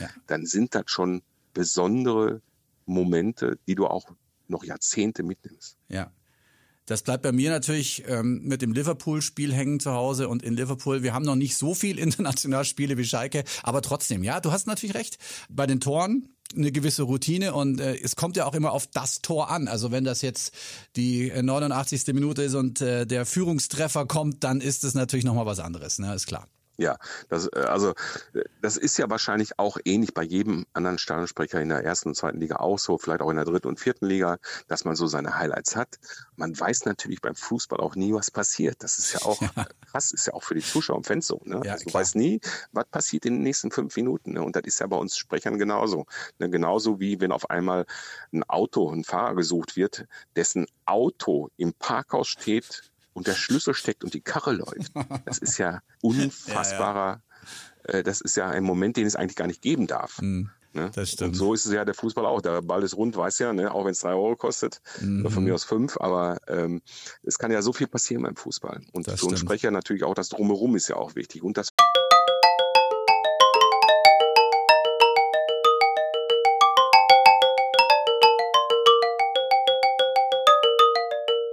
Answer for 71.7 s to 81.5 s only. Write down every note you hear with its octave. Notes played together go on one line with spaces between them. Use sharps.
F5 D6
C5
F5 D#6
C5
F5 A5
C5
C5 A5
A4
G5 A5
D#5
C5 C6
A4 A#5
C6
G5
A5
D#5
D#5 G5
A#4
A#4 A5
G5
D#5 A#5
A#4
A#4 A#5
G5
D#5
A#4
A#4 D#6
G5
D#5
A#4
A#4
G5
G5 D6
C5 C6
G5 A5
C5 G5
G5 A5
C5
G5
C5 A#5
D5 A5
A#4
A#4 A5
F5
D5 C6
A#4
A#4 D6
F5
G5
C5
G5
C5
G5
C5
G5
C5
D5 D#6
A#4
A#4 D#6
F5
D5
A#4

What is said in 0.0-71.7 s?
ja. dann sind das schon besondere Momente, die du auch noch Jahrzehnte mitnimmst. Ja. Das bleibt bei mir natürlich ähm, mit dem Liverpool-Spiel hängen zu Hause und in Liverpool. Wir haben noch nicht so viel Internationalspiele wie Schalke, aber trotzdem, ja, du hast natürlich recht. Bei den Toren eine gewisse Routine und äh, es kommt ja auch immer auf das Tor an. Also wenn das jetzt die 89. Minute ist und äh, der Führungstreffer kommt, dann ist es natürlich nochmal was anderes, ne? ist klar. Ja, das, äh, also das ist ja wahrscheinlich auch ähnlich bei jedem anderen Stadionsprecher in der ersten und zweiten Liga auch so, vielleicht auch in der dritten und vierten Liga, dass man so seine Highlights hat. Man weiß natürlich beim Fußball auch nie, was passiert. Das ist ja auch ja. krass, ist ja auch für die Zuschauer und Fans so. Ne? Ja, also, du weißt nie, was passiert in den nächsten fünf Minuten. Ne? Und das ist ja bei uns Sprechern genauso. Ne? Genauso wie wenn auf einmal ein Auto, ein Fahrer gesucht wird, dessen Auto im Parkhaus steht und der Schlüssel steckt und die Karre läuft. Das ist ja unfassbarer, ja, ja. Äh, das ist ja ein Moment, den es eigentlich gar nicht geben darf. Mhm. Ne? Das stimmt. Und so ist es ja der Fußball auch. Der Ball ist rund, weiß ja, ne? auch wenn es drei Euro kostet, mhm. oder von mir aus fünf, aber ähm, es kann ja so viel passieren beim Fußball. Und das für uns Sprecher natürlich auch das Drumherum ist ja auch wichtig und das